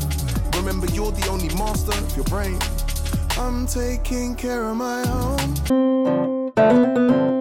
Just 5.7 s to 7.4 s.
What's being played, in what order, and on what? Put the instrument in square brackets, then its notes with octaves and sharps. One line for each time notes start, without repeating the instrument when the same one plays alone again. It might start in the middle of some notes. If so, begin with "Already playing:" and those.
Already playing: [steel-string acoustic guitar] C4
G2 D3 F3
G2 D3 F3 A3
B3
C4
B3
G2 D3 F3 C4